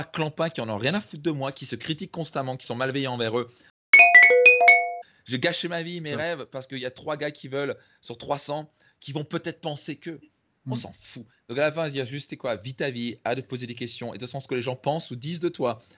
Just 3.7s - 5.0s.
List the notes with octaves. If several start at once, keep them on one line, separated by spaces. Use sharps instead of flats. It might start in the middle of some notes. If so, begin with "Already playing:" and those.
C#7
F5 D#7
B6
C#7
B4
D#7
F5
C#7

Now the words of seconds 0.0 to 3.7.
clampins qui en ont rien à foutre de moi, qui se critiquent constamment, qui sont malveillants envers eux.